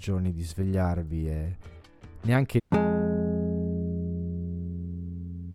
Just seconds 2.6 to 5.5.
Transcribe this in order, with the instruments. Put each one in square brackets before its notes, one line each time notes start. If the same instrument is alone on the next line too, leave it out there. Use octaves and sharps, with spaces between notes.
[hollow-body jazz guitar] F2 G#3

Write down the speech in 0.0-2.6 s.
giorni di svegliarvi e neanche